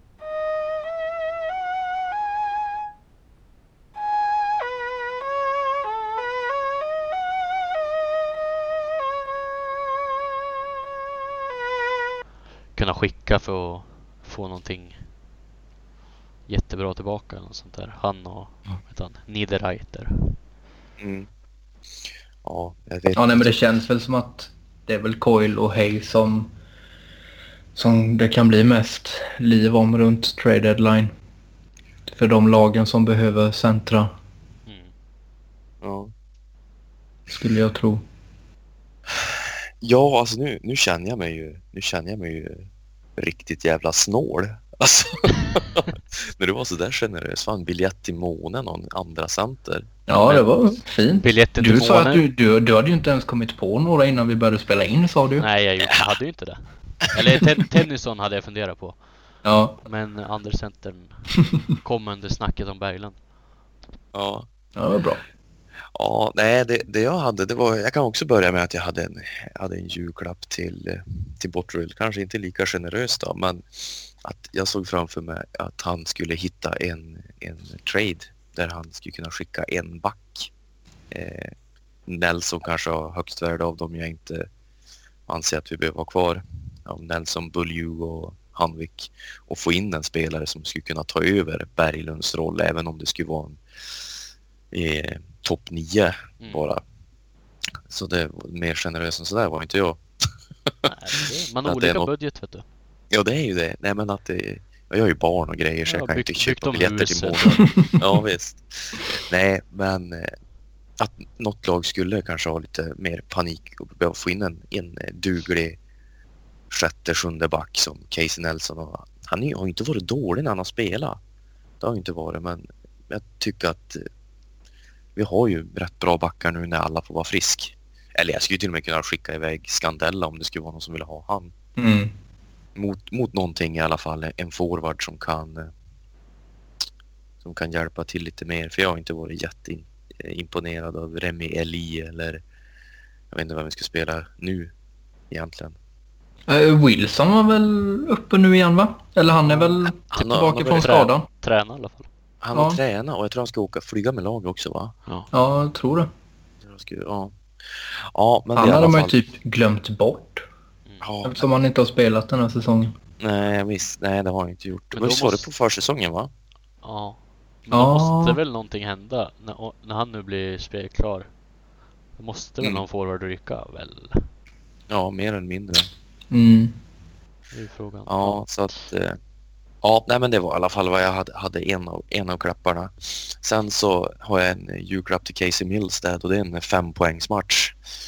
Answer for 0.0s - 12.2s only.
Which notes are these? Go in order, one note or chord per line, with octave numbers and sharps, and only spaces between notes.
D#5
E5
F#5
G#5
G#5
B4
C#5
A4
B4
C#5
D#5
F#5
D#5
D#5
C#5
C#5
C#5
B4